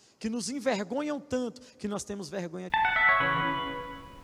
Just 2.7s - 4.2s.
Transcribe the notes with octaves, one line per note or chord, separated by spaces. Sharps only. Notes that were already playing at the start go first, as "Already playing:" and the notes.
A5
F#5
E5
C#5
C#3 E3 C#4 B4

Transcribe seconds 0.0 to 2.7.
que nos envergonham tanto, que nós temos vergonha